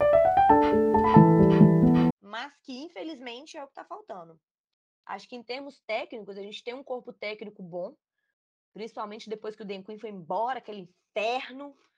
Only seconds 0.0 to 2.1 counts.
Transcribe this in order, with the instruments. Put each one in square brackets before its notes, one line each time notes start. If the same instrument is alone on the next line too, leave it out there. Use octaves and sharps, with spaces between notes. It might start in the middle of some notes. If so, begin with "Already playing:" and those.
[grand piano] D5
E5
F#5
G5
[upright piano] D4 [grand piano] A4 A5
[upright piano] A3
[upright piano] A3 [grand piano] A5
[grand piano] B5
[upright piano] E3 [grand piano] A4 A5
[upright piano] G3
E3
B3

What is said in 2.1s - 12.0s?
mas que infelizmente é o que está faltando. Acho que em termos técnicos, a gente tem um corpo técnico bom, principalmente depois que o Dan Quinn foi embora, aquele inferno.